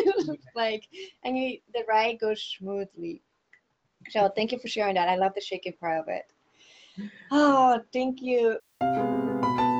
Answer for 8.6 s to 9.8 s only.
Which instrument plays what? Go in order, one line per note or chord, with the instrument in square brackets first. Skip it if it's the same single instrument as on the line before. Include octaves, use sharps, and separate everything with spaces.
[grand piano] C3 F5
G#3 B3
C3
G#3 B3
B2 B5
B3 A5